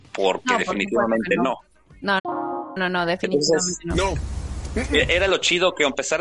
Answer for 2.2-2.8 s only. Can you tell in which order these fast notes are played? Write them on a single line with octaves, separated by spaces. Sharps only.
F4 D#4 C#4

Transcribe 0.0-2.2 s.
porque No, definitivamente no. No,